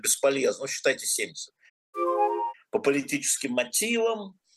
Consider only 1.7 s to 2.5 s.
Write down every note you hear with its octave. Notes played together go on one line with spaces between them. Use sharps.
F4 G#4 C5 D6
C6
G#5
A#5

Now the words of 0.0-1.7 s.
бесполезно, ну, считайте 70.